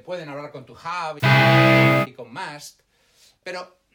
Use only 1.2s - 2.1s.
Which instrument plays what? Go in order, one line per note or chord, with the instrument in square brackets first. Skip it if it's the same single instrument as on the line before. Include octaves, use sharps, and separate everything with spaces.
[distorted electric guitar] C2 [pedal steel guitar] E4 G#4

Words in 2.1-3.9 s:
y con must, pero